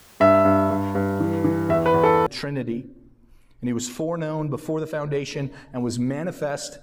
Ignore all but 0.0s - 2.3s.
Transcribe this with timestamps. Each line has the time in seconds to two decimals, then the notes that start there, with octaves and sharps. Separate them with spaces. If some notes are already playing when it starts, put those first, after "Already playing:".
0.20 G2 E5
0.45 G2
0.70 G2
0.95 G2
1.20 E3
1.44 E3
1.69 E2 E5
1.86 B4
1.94 E2
2.03 A4